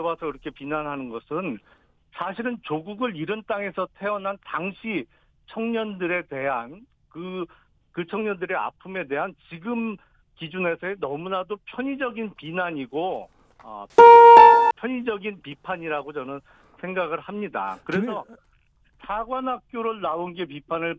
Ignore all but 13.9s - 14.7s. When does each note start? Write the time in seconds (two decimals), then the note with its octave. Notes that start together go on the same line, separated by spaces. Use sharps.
13.98 A#4
14.37 A5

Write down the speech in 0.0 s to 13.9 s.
와서 그렇게 비난하는 것은 사실은 조국을 잃은 땅에서 태어난 당시 청년들에 대한 그, 그 청년들의 아픔에 대한 지금 기준에서의 너무나도 편의적인 비난이고, 어,